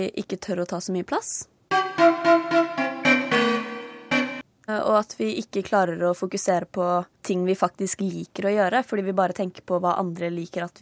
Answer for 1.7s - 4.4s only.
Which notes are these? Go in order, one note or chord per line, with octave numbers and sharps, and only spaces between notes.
F#4
E4
E4
E4
C4
B3
A3
B3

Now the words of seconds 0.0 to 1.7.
ikke tør å ta så mye plass.